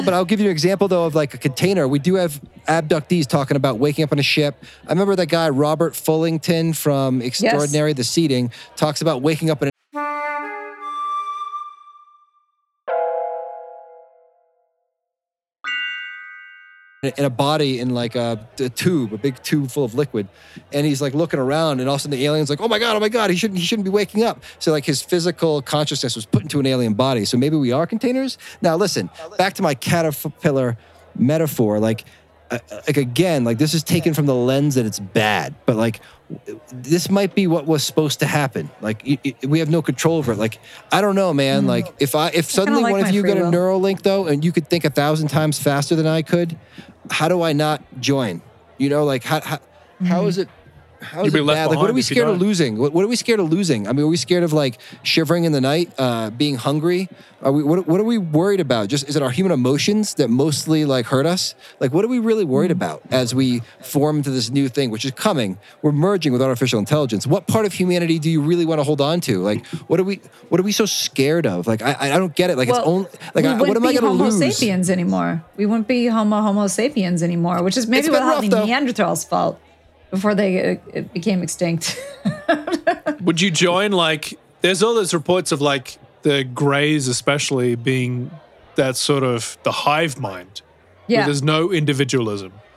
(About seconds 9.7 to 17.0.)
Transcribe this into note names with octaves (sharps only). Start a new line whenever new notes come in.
D4
G#4
D6
B4 C5 E5 F5 G#5
D#6 F#6 G6 B6 C#7 F7